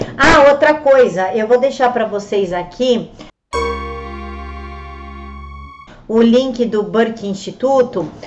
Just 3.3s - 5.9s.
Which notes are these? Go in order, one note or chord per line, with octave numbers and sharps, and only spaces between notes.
C#2 F4 G4 A#4 C#5 B5 C#6